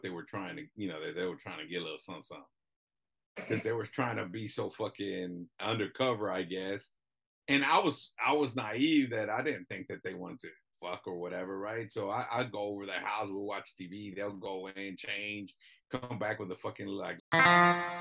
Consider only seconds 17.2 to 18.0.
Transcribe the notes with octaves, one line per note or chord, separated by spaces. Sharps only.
E3
C4
F3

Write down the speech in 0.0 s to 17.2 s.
they were trying to, you know, that they were trying to get a little something, something. Because they were trying to be so fucking undercover, I guess. And I was I was naive that I didn't think that they wanted to fuck or whatever, right? So I, I go over their house, we'll watch TV, they'll go in, change, come back with a fucking like